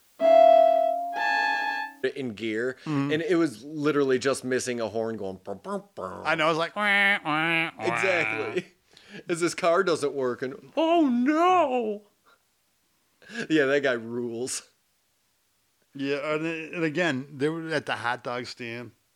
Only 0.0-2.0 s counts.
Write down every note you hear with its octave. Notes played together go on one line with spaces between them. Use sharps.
C#4 D#4 E5 F5
G#5 A5